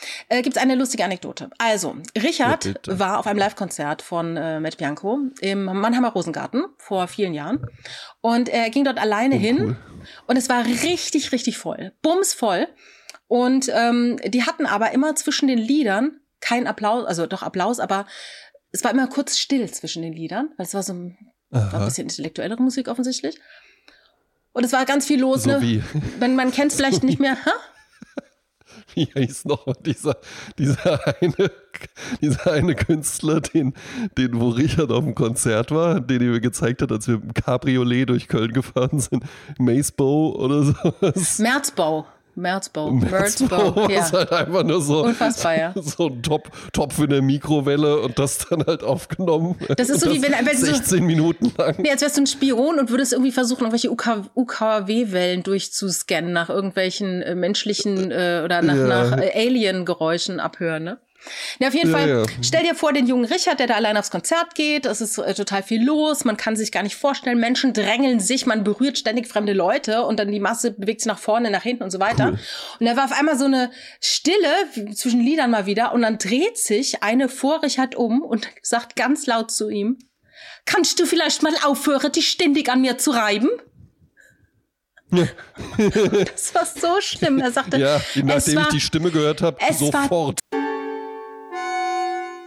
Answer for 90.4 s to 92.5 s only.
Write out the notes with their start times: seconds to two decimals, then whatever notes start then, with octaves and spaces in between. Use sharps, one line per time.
90.52 C#4 G4 A4
91.52 F4 F#5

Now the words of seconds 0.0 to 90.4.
Äh, gibt's eine lustige Anekdote. Also, Richard ja, war auf einem Live-Konzert von äh, Matt Bianco im Mannheimer Rosengarten vor vielen Jahren. Und er ging dort alleine oh, hin. Cool. Und es war richtig, richtig voll. Bumsvoll. Und ähm, die hatten aber immer zwischen den Liedern kein Applaus, also doch Applaus, aber es war immer kurz still zwischen den Liedern, weil es war so ein, war ein bisschen intellektuellere Musik offensichtlich. Und es war ganz viel los, so ne? Wie? Wenn man kennt es vielleicht so nicht mehr. Ha? Wie hieß noch dieser, dieser eine, dieser eine Künstler, den, den, wo Richard auf dem Konzert war, den er mir gezeigt hat, als wir im Cabriolet durch Köln gefahren sind. Macebow oder sowas. Merzbau. Merzbau. Merzbau, ja. ist halt einfach nur so, Unfassbar, ja. so ein Top, Topf in der Mikrowelle und das dann halt aufgenommen. Das ist so wie wenn, wenn 16 so, Minuten lang. Nee, als wärst du ein Spion und würdest irgendwie versuchen, irgendwelche UK, UKW-Wellen durchzuscannen nach irgendwelchen äh, menschlichen äh, oder nach, ja. nach äh, Alien-Geräuschen abhören, ne? Ja, auf jeden ja, Fall, ja. stell dir vor, den jungen Richard, der da allein aufs Konzert geht, es ist äh, total viel los, man kann sich gar nicht vorstellen, Menschen drängeln sich, man berührt ständig fremde Leute und dann die Masse bewegt sich nach vorne, nach hinten und so weiter. Cool. Und da war auf einmal so eine Stille zwischen Liedern mal wieder und dann dreht sich eine vor Richard um und sagt ganz laut zu ihm, kannst du vielleicht mal aufhören, dich ständig an mir zu reiben? das war so schlimm. Er sagte, ja, nachdem war, ich die Stimme gehört habe, sofort.